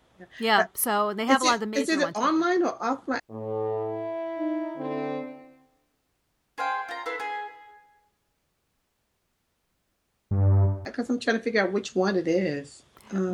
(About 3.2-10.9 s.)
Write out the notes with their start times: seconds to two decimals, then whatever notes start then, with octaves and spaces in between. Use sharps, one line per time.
3.30 A2
3.70 E4
4.37 D#4
4.76 D3 C4
6.58 G#4 C5 F5 G5
6.89 F4 A#5
7.06 E4 A4 B4 C6
7.20 G#4 G#5
10.31 G2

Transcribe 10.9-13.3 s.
Because I'm trying to figure out which one it is. Um,